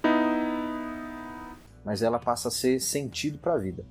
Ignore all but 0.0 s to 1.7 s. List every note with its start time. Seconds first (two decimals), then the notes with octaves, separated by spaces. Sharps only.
0.04 B3 D#4 E4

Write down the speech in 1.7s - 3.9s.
mas ela passa a ser sentido para a vida.